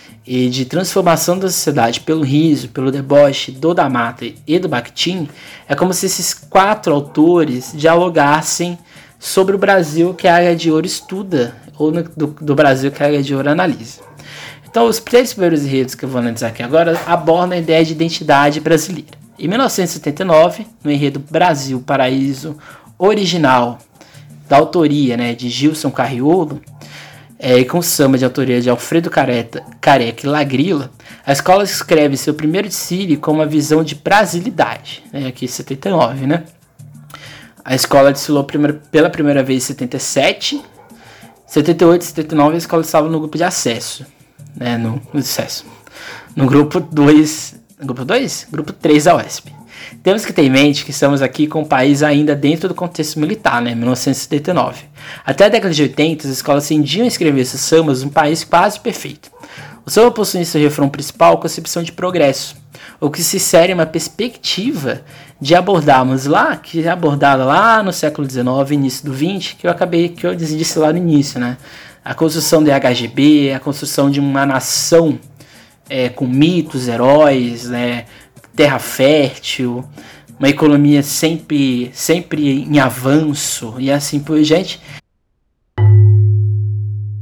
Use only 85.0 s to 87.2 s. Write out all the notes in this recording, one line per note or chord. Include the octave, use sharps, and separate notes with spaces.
G#2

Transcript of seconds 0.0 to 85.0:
e de transformação da sociedade pelo riso, pelo deboche do da Mata e do Bakhtin, é como se esses quatro autores dialogassem sobre o Brasil que a Área de Ouro estuda, ou no, do, do Brasil que a Área de Ouro analisa. Então, os três primeiros enredos que eu vou analisar aqui agora abordam a ideia de identidade brasileira. Em 1979, no enredo Brasil Paraíso original, da autoria né, de Gilson Carriolo, é, e com samba de autoria de Alfredo Careta, Careca e Lagrila, a escola escreve seu primeiro desfile com uma visão de brasilidade, né, aqui em 79, né? A escola desfilou primeiro, pela primeira vez em 77, 78 e 79 a escola estava no grupo de acesso né, no, no sucesso. No grupo 2, grupo 2? Grupo 3 da UESP. Temos que ter em mente que estamos aqui com o país ainda dentro do contexto militar, né, 1979. Até a década de 80, as escolas tendiam a escrever esses sambas um país quase perfeito. O samba possui em seu refrão principal a concepção de progresso, o que se insere uma perspectiva de abordarmos lá, que é abordada lá no século XIX, início do XX, que eu acabei, que eu disse lá no início, né? a construção do IHGB, a construção de uma nação é, com mitos, heróis, né, terra fértil, uma economia sempre, sempre em avanço e assim por diante.